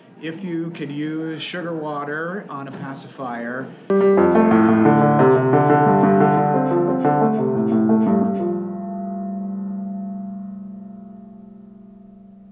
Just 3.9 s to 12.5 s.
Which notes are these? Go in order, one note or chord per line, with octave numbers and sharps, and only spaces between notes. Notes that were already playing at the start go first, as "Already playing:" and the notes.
Already playing: G3
G3
F2
A3
A2
A2
D3
D3
C3
C3
D3
D3
G2
G2
D3
D3
C4
F3
C4
D3
A3
C3
A2
A2
A3
G2
G2
F3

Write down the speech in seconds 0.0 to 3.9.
if you could use sugar water on a pacifier,